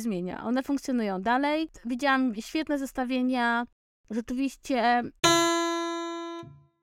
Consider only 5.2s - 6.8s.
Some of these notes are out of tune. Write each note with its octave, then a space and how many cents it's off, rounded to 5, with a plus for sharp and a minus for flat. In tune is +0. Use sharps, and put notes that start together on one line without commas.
E4 +40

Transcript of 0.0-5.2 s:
zmienia. One funkcjonują dalej. Widziałam świetne zestawienia rzeczywiście